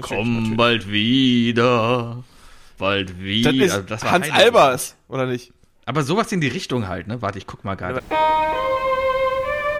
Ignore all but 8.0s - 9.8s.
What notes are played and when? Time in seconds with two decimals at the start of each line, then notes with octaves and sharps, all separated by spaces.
8.11 D#4
8.55 C5
9.45 D5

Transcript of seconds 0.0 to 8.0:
Komm natürlich. bald wieder, bald wieder. Das, Also das war Hans Heide. Albers, oder nicht? Aber sowas in die Richtung halt, ne? Warte, ich guck mal gerade.